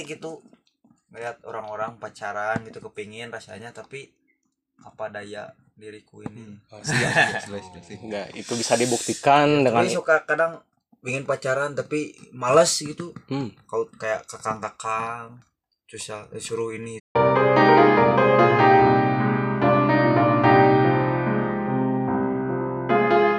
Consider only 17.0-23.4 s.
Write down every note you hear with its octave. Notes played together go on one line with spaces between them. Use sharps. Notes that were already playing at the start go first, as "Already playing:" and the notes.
C2 A#4 D5
G#4 C5
G#3 D#4 G4
A#4
F4 G#4
C2 A#4 D5
G#4 C5
A#2 F4 G#4
D#4 G4
C2
G#3
C2 D4 F4
D#4
A#2
D4 F4
C2 D#4 G4
F3
G#3
C3
C2
F3
G#3 F4 G#4
F4 G#4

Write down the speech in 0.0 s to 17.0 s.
gitu ngelihat orang-orang pacaran gitu kepingin rasanya tapi apa daya diriku ini? Enggak itu bisa dibuktikan dengan tapi suka kadang pengen pacaran tapi males gitu. Hmm. kau kayak kakang-kakang susah eh, suruh ini